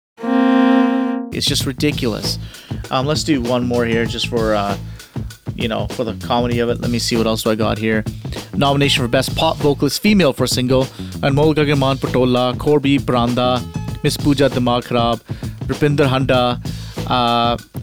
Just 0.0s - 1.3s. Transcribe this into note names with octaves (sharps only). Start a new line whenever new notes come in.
A#3 C4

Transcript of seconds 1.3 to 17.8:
It's just ridiculous. Um, let's do one more here just for uh, you know, for the comedy of it. Let me see what else do I got here. Nomination for Best Pop Vocalist Female for Single. Anmol Gagaman Patola, Corby Pranda, Miss Pooja Dimag Rupinder Handa uh,